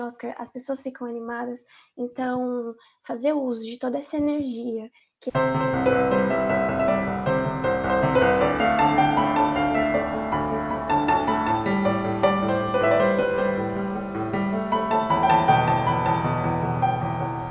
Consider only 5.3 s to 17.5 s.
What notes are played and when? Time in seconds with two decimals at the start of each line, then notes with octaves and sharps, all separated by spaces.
5.35 C3 C5
5.54 C3
5.60 C5
5.73 C2
5.86 B4
5.92 C2
6.11 G3 C5
6.30 G3 E5
6.49 C2 E5
6.69 C2 E5
6.79 E5
6.88 G3 D5
7.07 C2
7.26 C3 C5
7.45 C3
7.64 C2 C5
7.84 C2
7.90 C5
8.03 C3
8.15 B4
8.22 C2
8.41 D2 D5
8.60 A3 F5
8.79 D3 A5
8.98 D3 G5
9.17 A3 B5
9.36 D3 A5
9.55 D2 F5
9.74 A3 E5
9.94 A3 D5
10.13 A3
10.32 D2 B5
10.51 A3
10.70 A3 B5
10.89 D3 A5
11.08 D2 A5
11.28 A3 B5
11.47 A2 A5
11.66 G3
11.85 A2 D5
12.04 A2
12.23 G3 D5
12.42 A2
12.48 C5
12.61 A2
12.74 B4
12.81 A2 E5
12.91 D5
12.99 G3 C5
13.19 G3 B4
13.38 G3 C5
13.57 A2
13.76 G3
13.95 G3
14.15 A2
14.33 G3
14.53 A3
14.72 A3 B5
14.90 A3 A5
15.10 E2 B5
15.23 G5
15.29 E2 A5
15.48 B2 G5
15.67 E2 A5
15.87 E2 B5
16.06 E2 A5
16.24 B2
16.44 E2
16.63 B2
16.82 E2 G5
17.01 E2
17.20 E2